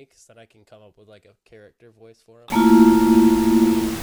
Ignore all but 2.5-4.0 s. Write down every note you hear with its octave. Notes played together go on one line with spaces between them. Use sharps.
A3 A#3 E4 F4